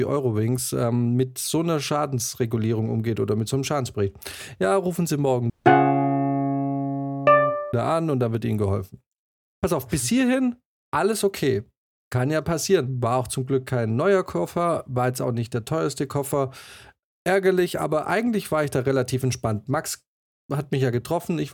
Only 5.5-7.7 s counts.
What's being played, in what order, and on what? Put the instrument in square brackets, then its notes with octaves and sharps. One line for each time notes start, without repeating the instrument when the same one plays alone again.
[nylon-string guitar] C#3 [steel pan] F4 G#4 F#5
[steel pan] D5